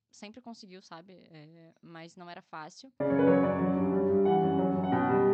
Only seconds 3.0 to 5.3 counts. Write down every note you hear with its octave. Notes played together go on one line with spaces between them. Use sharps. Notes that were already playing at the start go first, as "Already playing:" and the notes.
Already playing: C#3 D5
F#2 C#5
B4
F#3 C#5
F#2 D5
F#3
G2
G3
G2
E3 F#5
F#2
F#3
F#2
F#5
B2 G5
G3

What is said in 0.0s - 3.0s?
sempre conseguiu, sabe? É, mas não era fácil.